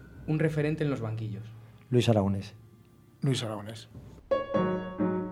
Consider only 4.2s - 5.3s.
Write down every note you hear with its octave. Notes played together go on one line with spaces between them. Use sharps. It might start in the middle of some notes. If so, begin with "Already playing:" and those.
C#5
G#2 D#3 F#3 C#5
G#2 F#3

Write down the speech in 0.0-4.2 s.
Un referente en los banquillos. Luis Aragonés. Luis Aragonés.